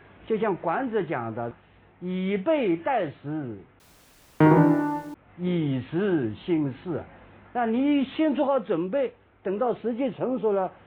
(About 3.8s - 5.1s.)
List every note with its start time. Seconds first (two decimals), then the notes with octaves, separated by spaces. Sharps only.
4.40 D#3
4.46 F#4
4.51 E3
4.57 D4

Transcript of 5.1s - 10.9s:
以时行事。那你先做好准备，等到时机成熟了。